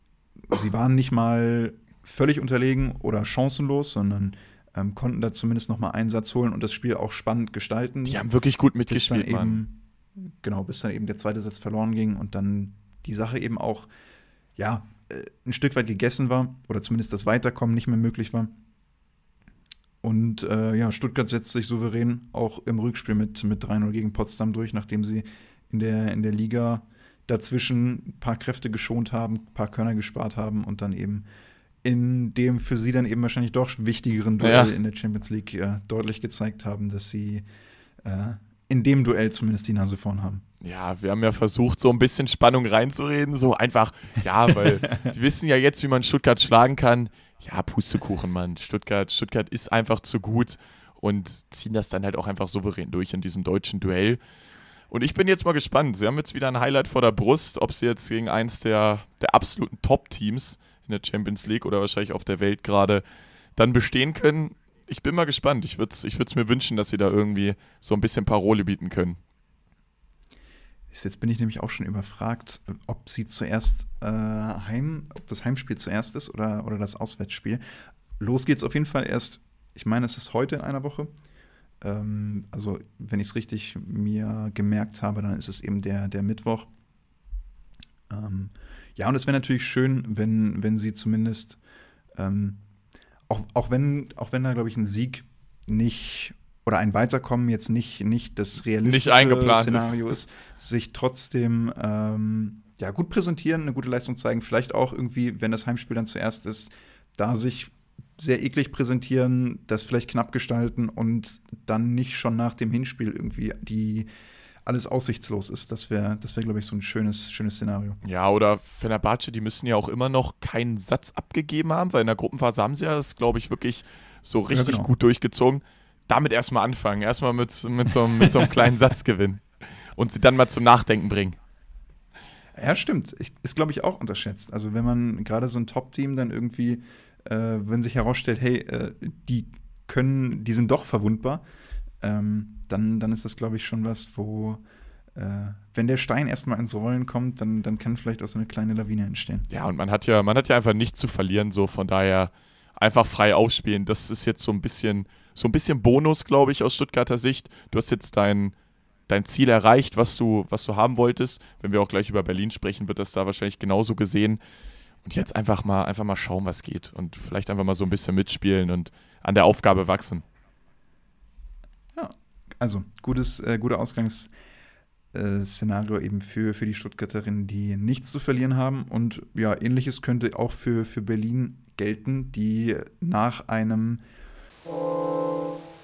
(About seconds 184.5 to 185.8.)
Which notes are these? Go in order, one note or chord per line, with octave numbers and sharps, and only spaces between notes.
D3 E3 C5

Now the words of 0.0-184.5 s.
sie waren nicht mal völlig unterlegen oder chancenlos, sondern ähm, konnten da zumindest noch mal einen Satz holen und das Spiel auch spannend gestalten. Die haben wirklich gut bis mitgespielt, Mann. eben, genau, bis dann eben der zweite Satz verloren ging und dann die Sache eben auch, ja, äh, ein Stück weit gegessen war oder zumindest das Weiterkommen nicht mehr möglich war. Und äh, ja, Stuttgart setzt sich souverän auch im Rückspiel mit, mit 3-0 gegen Potsdam durch, nachdem sie in der, in der Liga dazwischen ein paar Kräfte geschont haben, ein paar Körner gespart haben und dann eben in dem für sie dann eben wahrscheinlich doch wichtigeren Duell Ja. in der Champions League äh, deutlich gezeigt haben, dass sie äh, in dem Duell zumindest die Nase vorn haben. Ja, wir haben ja versucht, so ein bisschen Spannung reinzureden. So einfach, ja, weil die wissen ja jetzt, wie man Stuttgart schlagen kann. Ja, Pustekuchen, Mann. Stuttgart, Stuttgart ist einfach zu gut und ziehen das dann halt auch einfach souverän durch in diesem deutschen Duell. Und ich bin jetzt mal gespannt. Sie haben jetzt wieder ein Highlight vor der Brust, ob sie jetzt gegen eins der, der absoluten Top-Teams in der Champions League oder wahrscheinlich auf der Welt gerade dann bestehen können. Ich bin mal gespannt. Ich würde es ich mir wünschen, dass sie da irgendwie so ein bisschen Parole bieten können. Jetzt bin ich nämlich auch schon überfragt, ob sie zuerst äh, heim, ob das Heimspiel zuerst ist oder, oder das Auswärtsspiel. Los geht's auf jeden Fall erst, ich meine, es ist heute in einer Woche. Ähm, also, wenn ich es richtig mir gemerkt habe, dann ist es eben der, der Mittwoch. Ähm, ja, und es wäre natürlich schön, wenn, wenn sie zumindest, ähm, auch, auch, wenn, auch wenn da, glaube ich, ein Sieg nicht oder ein Weiterkommen jetzt nicht, nicht das realistische Nicht. Szenario ist, sich trotzdem ähm, ja, gut präsentieren, eine gute Leistung zeigen, vielleicht auch irgendwie, wenn das Heimspiel dann zuerst ist, da sich sehr eklig präsentieren, das vielleicht knapp gestalten und dann nicht schon nach dem Hinspiel irgendwie die alles aussichtslos ist. Das wäre, das wäre, glaube ich, so ein schönes, schönes Szenario. Ja, oder Fenerbahce, die müssen ja auch immer noch keinen Satz abgegeben haben, weil in der Gruppenphase haben sie ja das, glaube ich, wirklich so richtig genau. gut durchgezogen. Damit erstmal anfangen. Erstmal mit, mit, so, mit so einem kleinen Satzgewinn. Und sie dann mal zum Nachdenken bringen. Ja, stimmt. Ich, ist, glaube ich, auch unterschätzt. Also, wenn man gerade so ein Top-Team dann irgendwie, äh, wenn sich herausstellt, hey, äh, die können, die sind doch verwundbar, ähm, dann, dann ist das, glaube ich, schon was, wo, äh, wenn der Stein erstmal ins Rollen kommt, dann, dann kann vielleicht auch so eine kleine Lawine entstehen. Ja, und man hat ja, man hat ja einfach nichts zu verlieren, so von daher einfach frei aufspielen. Das ist jetzt so ein bisschen, so ein bisschen Bonus, glaube ich, aus Stuttgarter Sicht. Du hast jetzt dein, dein Ziel erreicht, was du, was du haben wolltest. Wenn wir auch gleich über Berlin sprechen, wird das da wahrscheinlich genauso gesehen. Und jetzt einfach mal, einfach mal schauen, was geht. Und vielleicht einfach mal so ein bisschen mitspielen und an der Aufgabe wachsen. Ja, also gutes, äh, guter Ausgangsszenario äh, eben für, für die Stuttgarterinnen, die nichts zu verlieren haben. Und ja, ähnliches könnte auch für, für Berlin gelten, die nach einem